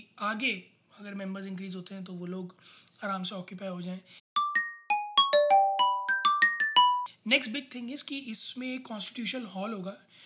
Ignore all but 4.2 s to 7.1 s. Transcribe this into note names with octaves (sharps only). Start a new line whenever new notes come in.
D6
A#6
G#5
C#6
D5
G5
B5
G6
D6
A#6
A6
B5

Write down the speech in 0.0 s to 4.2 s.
आगे अगर मेंबर्स इंक्रीज़ होते हैं तो वो लोग आराम से ऑक्यूपाई हो जाएँ।